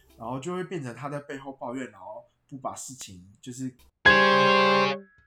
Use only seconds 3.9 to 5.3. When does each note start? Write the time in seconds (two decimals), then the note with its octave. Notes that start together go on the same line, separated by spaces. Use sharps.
4.06 G3 G#4 C5 C#5 G#6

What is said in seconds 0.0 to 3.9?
然后就会变成他在背后抱怨，然后不把事情就是